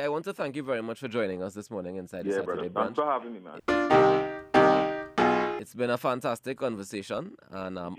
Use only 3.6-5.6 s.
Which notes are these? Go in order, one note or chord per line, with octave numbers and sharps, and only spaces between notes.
D4 F4
C2 C3 D#3 D#4 G4
C2 C3 D#3 D#4 G4
B1 B2 F4 G#4